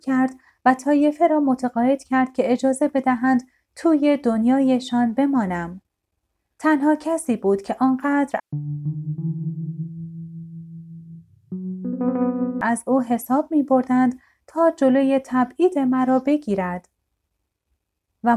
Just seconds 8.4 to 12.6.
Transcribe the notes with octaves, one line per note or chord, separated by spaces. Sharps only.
D3
D#3
E3
F#3
B3
C4
B3
C4
B3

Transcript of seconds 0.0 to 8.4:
کرد و طایفه را متقاعد کرد که اجازه بدهند توی دنیایشان بمانم. تنها کسی بود که آنقدر